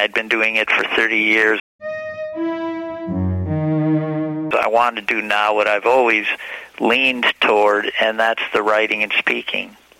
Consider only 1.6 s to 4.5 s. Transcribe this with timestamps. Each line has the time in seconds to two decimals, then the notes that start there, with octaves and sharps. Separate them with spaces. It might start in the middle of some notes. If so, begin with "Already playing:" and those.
1.83 D#5
2.35 E4
3.08 F#2
3.50 D#3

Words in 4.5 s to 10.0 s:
I want to do now what I've always leaned toward, and that's the writing and speaking.